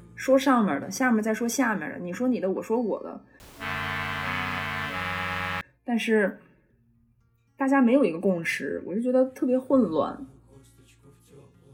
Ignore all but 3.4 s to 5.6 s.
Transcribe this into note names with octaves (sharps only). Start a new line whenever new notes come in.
F#2 D3 A3
F#3 B3
A3
F#2 E3 F#3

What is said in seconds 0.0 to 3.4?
说上面的，下面在说下面的，你说你的，我说我的，